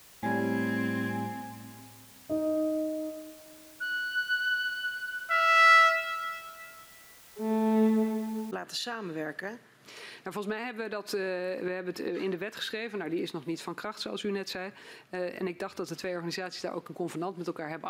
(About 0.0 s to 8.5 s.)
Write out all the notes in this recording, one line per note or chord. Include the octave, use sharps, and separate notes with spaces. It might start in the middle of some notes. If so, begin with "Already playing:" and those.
A2 G3 C4 G#5
D#4
F#6
E5 F6
A3